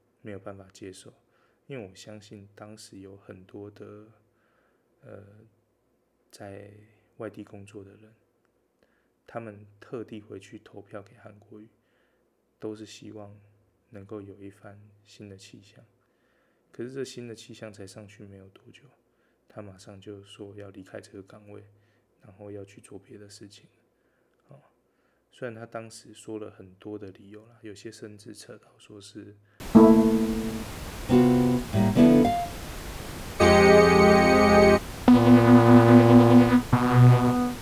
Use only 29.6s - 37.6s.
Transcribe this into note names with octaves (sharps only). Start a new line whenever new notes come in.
A3 A#3 E4
C3 B3 F4 F#4
A2 G3 A#3
D3 F3 B3 D4 E4 A4
F5
F2 G#3 G4 D#5 C#7
A#2 B3
B2 B3